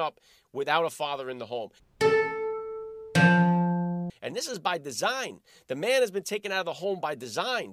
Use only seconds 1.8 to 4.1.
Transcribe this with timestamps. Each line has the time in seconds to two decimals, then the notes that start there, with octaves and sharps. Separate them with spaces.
2.01 A4
3.15 F3